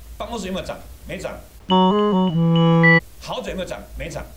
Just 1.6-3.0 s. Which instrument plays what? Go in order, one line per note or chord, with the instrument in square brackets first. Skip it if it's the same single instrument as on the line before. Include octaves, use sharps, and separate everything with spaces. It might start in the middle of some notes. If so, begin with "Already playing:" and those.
[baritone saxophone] F#3 [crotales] F#7
[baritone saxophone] G#3
[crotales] F#7
[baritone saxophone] F#3
[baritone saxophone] D#3 [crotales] F#7
[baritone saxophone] E3
[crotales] F#7
B6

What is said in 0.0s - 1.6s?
办公室有没有涨？没涨。